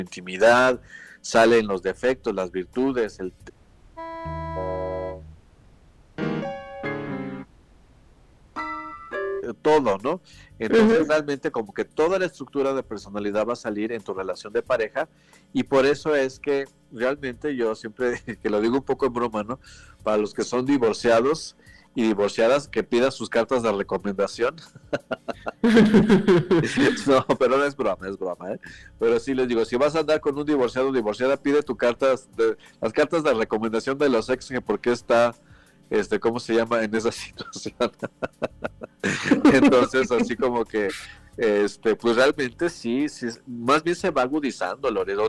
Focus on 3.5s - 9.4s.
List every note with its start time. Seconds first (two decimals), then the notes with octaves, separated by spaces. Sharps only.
3.97 E4
4.25 D#2
4.56 F#2
6.18 D#3 E3 G3 G#3 A#3
6.42 C#5 G5
6.83 A2 D3 G#4 C#5 G#6 C7
7.07 C#3 G3 C4
8.56 D#4 D6 E6 B6
9.11 F4 G4 C#5 D5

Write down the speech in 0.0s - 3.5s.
intimidad, salen los defectos, las virtudes, el,